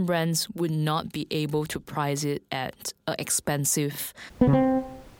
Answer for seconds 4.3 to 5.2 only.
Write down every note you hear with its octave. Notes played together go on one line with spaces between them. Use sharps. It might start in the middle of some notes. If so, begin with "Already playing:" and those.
B3
C#3
C4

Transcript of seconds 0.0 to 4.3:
brands would not be able to price it at an expensive